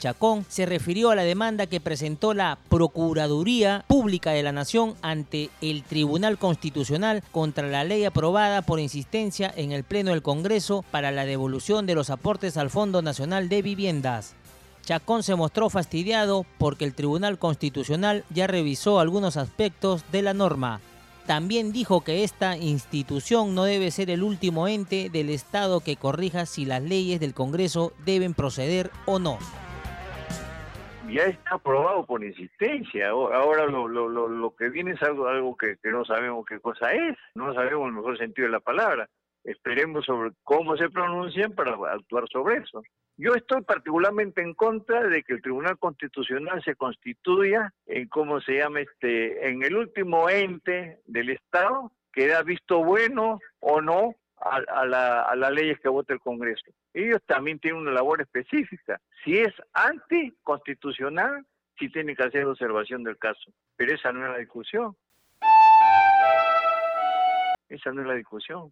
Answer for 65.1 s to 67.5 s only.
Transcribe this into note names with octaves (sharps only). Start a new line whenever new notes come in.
A5
G5
E5
F#5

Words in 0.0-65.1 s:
Chacón, se refirió a la demanda que presentó la Procuraduría Pública de la Nación ante el Tribunal Constitucional contra la ley aprobada por insistencia en el Pleno del Congreso para la devolución de los aportes al Fondo Nacional de Viviendas. Chacón se mostró fastidiado porque el Tribunal Constitucional ya revisó algunos aspectos de la norma, también dijo que esta institución no debe ser el último ente del Estado que corrija si las leyes del Congreso deben proceder o no. Ya está aprobado por insistencia. Ahora lo, lo, lo, que viene es algo, algo que, que no sabemos qué cosa es, no sabemos el mejor sentido de la palabra. Esperemos sobre cómo se pronuncian para actuar sobre eso. Yo estoy particularmente en contra de que el Tribunal Constitucional se constituya en cómo se llama este, en el último ente del Estado que da visto bueno o no a, la, a las leyes que vota el Congreso. Ellos también tienen una labor específica. Si es anticonstitucional, sí tienen que hacer observación del caso. Pero esa no es la discusión.